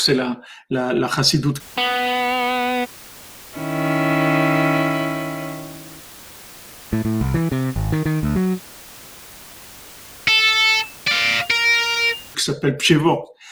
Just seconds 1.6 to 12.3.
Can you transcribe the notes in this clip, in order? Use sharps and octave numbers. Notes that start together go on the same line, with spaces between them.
B3
D#3 C#4 E4
A2
A2
C2
E3
C3
G#1
D#3
D#3
D2
F#3
A4
D5 F5
A#4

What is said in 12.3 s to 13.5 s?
qui s'appelle Pchevork.